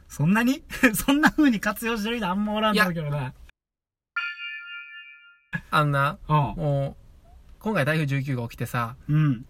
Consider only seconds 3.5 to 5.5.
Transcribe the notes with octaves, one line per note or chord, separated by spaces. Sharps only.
F6 A6 D7 D#7 F7